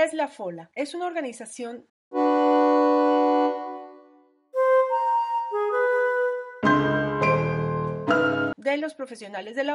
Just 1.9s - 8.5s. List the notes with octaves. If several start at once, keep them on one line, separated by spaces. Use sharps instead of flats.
D4 F#4 B4
C5
A#5
G#4
B4
C#2 D3 C6 G6
D#1 C5 C6 D7
G#2 C#3 D#4 B4 E5 F6